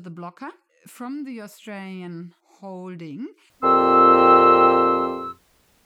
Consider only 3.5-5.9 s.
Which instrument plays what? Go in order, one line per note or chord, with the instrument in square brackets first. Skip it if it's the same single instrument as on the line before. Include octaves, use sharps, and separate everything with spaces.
[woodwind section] F2 A#2 C4 G4 C6 E6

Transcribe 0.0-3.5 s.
the blocker, from the Australian holding,